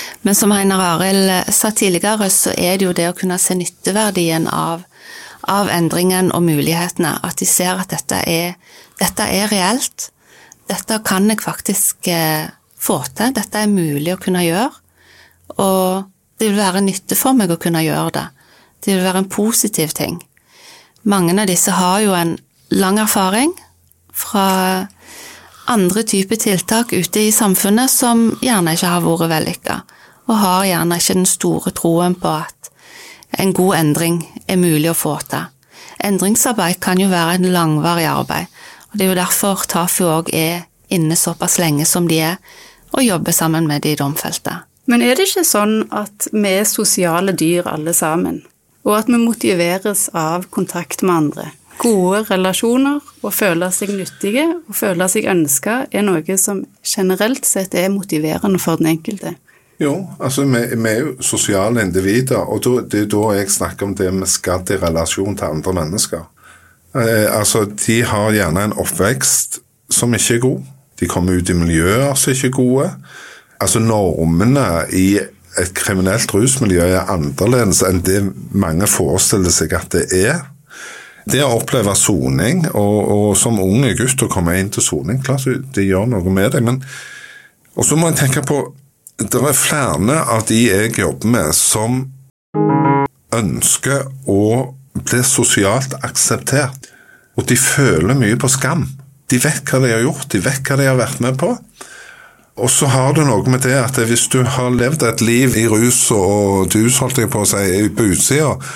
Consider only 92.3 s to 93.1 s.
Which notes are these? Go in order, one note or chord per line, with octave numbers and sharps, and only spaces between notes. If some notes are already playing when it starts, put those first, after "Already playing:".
D#3 G#3
C#3
C#3